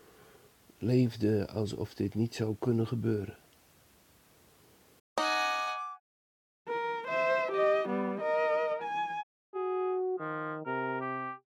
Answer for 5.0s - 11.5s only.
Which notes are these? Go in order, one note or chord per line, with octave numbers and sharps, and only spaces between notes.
D#4 F#5 G#5 D6
A#4
C5 E5
G4 D#5
G3 B3
A#4 D#5
G#5
F#4 G#4
D#3 F3
C3 A#4
G4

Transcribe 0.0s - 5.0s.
leefde alsof dit niet zou kunnen gebeuren.